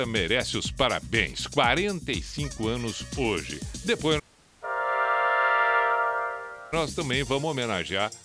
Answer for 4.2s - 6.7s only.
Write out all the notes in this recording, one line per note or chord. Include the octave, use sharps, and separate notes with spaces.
G4 A#4 C5 D5 E5 F5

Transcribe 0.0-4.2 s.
merece os parabéns. 45 anos hoje. Depois